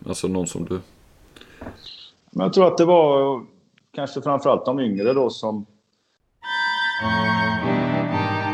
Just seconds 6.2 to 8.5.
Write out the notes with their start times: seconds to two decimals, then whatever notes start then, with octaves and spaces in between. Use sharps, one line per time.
6.45 A#5 B5 G6 A6
7.01 F2 A2 C#5 A#5 C#6 G6
7.61 B2 E3 G3 D4 D#4 G4
8.10 G#2 D#3 D#4 G4 A5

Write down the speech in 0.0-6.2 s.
Alltså någon som du... Men jag tror att det var kanske framförallt de yngre då som